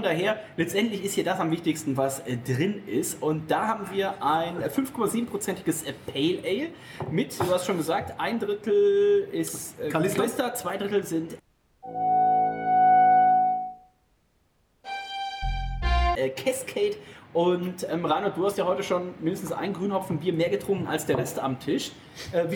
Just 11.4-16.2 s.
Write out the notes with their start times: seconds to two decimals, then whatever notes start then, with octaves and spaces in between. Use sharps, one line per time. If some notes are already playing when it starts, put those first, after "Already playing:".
11.85 A1 A3 B4 F#5
14.85 G5
15.42 F1
15.82 B1 F4 G5